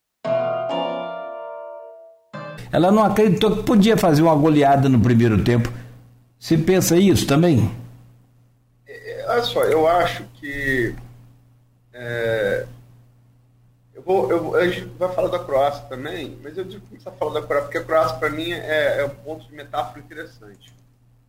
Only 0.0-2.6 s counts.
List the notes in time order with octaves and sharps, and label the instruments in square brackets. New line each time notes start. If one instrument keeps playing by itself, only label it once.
[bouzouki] B2 F4 [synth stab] E3 A3 B3 [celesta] E5
[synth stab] F3 B3 C#4 [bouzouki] F4 A#4 D5
[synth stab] D#3 G#3 [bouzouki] C5 D5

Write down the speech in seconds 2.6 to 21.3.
Ela não acreditou que podia fazer uma goleada no primeiro tempo. Você pensa isso também? É, olha só, eu acho que é, eu vou, eu, a gente vai falar da Croácia também, mas eu digo começar a falar da Croácia, porque a Croácia, para mim, é, é, um ponto de metáfora interessante.